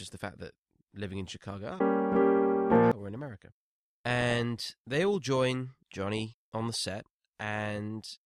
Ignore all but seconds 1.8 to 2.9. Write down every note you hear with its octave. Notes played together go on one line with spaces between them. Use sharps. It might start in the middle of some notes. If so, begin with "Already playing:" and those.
Already playing: G3 A#3 C#4 G4
G3 A#3 C#4 G4
A#2 F3 A#3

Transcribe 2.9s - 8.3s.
Oh, we're in America. And they all join Johnny on the set and